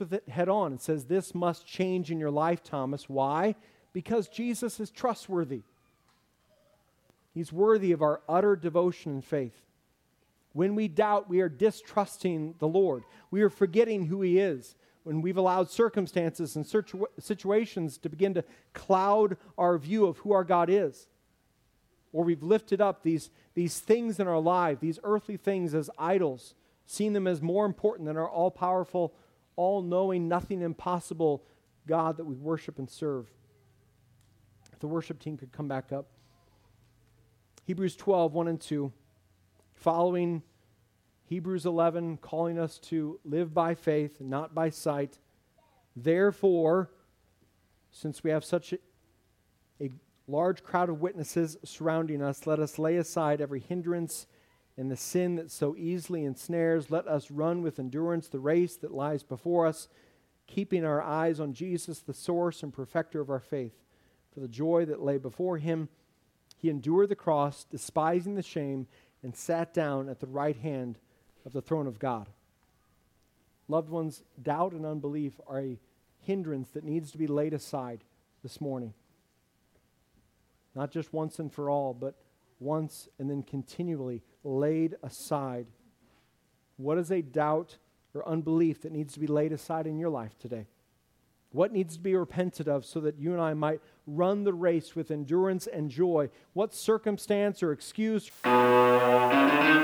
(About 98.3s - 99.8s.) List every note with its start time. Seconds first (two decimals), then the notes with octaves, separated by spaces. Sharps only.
98.46 B2
99.32 C#3
99.47 D3
99.61 D#3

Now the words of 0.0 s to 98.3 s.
with it head on and says, This must change in your life, Thomas. Why? Because Jesus is trustworthy. He's worthy of our utter devotion and faith. When we doubt, we are distrusting the Lord. We are forgetting who He is. When we've allowed circumstances and situations to begin to cloud our view of who our God is, or we've lifted up these, these things in our life, these earthly things, as idols, seen them as more important than our all powerful, all knowing, nothing impossible God that we worship and serve. If the worship team could come back up. Hebrews 12, 1 and 2. Following Hebrews 11 calling us to live by faith, not by sight. Therefore, since we have such a, a large crowd of witnesses surrounding us, let us lay aside every hindrance and the sin that so easily ensnares. Let us run with endurance the race that lies before us, keeping our eyes on Jesus, the source and perfecter of our faith. For the joy that lay before him, he endured the cross, despising the shame, and sat down at the right hand of the throne of God. Loved ones, doubt and unbelief are a hindrance that needs to be laid aside this morning. Not just once and for all, but once and then continually laid aside. What is a doubt or unbelief that needs to be laid aside in your life today? What needs to be repented of so that you and I might run the race with endurance and joy? What circumstance or excuse